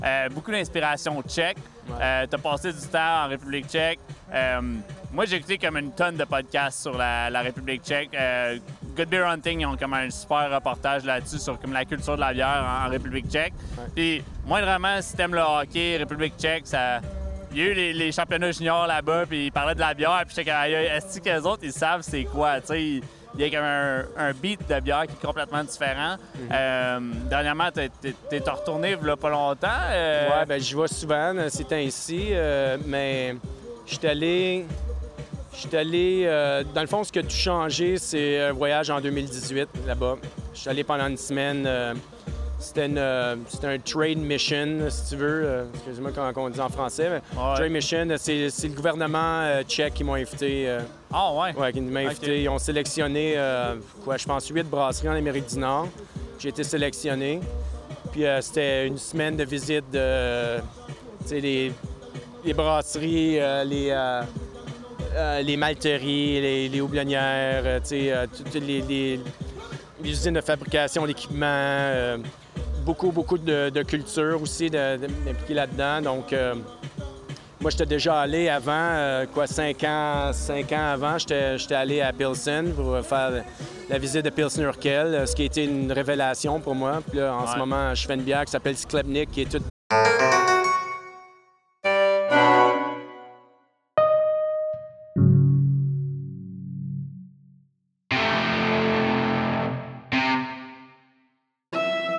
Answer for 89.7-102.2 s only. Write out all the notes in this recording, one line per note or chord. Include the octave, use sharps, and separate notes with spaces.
A2
A#3
C3
F#4
F#4
C#6
G3 D5
B2 C#4 D4 F#5 B5
D#5
G#2 C#3 F#3
C3 A3
C3
E5